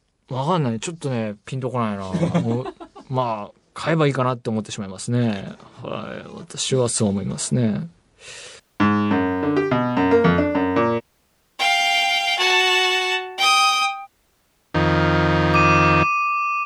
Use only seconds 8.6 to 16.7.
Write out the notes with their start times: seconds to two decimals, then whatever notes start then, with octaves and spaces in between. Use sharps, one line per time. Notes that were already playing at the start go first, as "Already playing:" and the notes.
8.80 G#2
9.11 F#2
9.43 D3
9.56 G4
9.71 B2
9.97 F#2
10.11 A#3
10.24 F2
10.38 D4
10.55 F#2
10.76 A#2
11.59 F5 G5
12.38 F#4 A5
13.38 G5 D#6
14.74 F2 D#3
15.54 D6 D#7